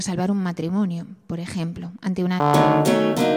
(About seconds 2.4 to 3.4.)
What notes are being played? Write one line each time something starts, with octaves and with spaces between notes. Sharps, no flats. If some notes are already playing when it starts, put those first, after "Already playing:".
Already playing: D3
D#3 F#3 A3
D#3 F#3 A3 C#4
D3 F#3 A#3 D#4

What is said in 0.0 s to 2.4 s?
salvar un matrimonio, por ejemplo, ante una